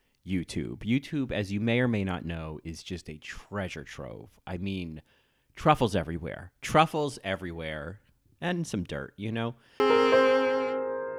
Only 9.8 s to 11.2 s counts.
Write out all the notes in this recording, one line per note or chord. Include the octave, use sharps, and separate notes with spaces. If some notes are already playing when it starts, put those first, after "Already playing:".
Already playing: C4 G#4
A#4
C5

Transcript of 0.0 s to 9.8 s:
YouTube. YouTube as you may or may not know is just a treasure trove. I mean, truffles everywhere. Truffles everywhere and some dirt, you know?